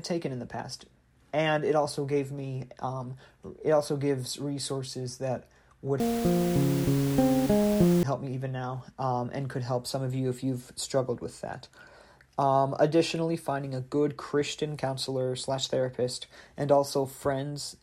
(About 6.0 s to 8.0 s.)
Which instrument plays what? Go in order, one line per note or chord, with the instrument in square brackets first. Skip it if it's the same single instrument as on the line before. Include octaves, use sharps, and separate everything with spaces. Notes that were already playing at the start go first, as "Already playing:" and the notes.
Already playing: [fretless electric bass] A#3
F3
C#3
C#3
C4
G#3
F3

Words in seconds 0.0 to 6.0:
taken in the past. And it also gave me, um, it also gives resources that would